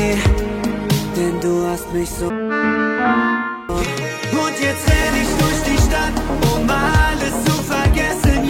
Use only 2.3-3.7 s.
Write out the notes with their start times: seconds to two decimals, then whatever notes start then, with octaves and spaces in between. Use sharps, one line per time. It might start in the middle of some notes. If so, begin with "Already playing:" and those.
Already playing: A3
2.50 D4
2.63 A3
2.77 D4
2.98 B3
3.05 A#3 F4